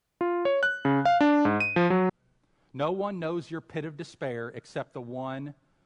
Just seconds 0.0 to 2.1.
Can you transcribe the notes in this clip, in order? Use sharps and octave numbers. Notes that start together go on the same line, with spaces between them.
F4
C#5
F#6
C#3
F5
D4
G#2
D#7
F3
F#3